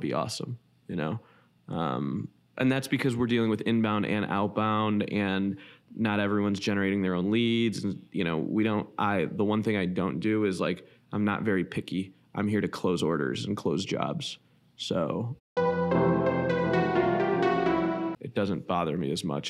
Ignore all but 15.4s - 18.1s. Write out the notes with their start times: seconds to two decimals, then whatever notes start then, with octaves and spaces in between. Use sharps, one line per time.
15.57 F2 B4
15.91 C3 E3 A3 C5
16.26 F2 C5
16.49 B4
16.62 C3 E3 A3
16.73 F#4
16.95 C2 F4
17.20 G4
17.31 A#2 F3 A#3 C#4
17.42 F#4
17.65 C2 E4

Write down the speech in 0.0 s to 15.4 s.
be awesome, you know. Um, and that's because we're dealing with inbound and outbound and not everyone's generating their own leads and you know, we don't I the one thing I don't do is like I'm not very picky. I'm here to close orders and close jobs. So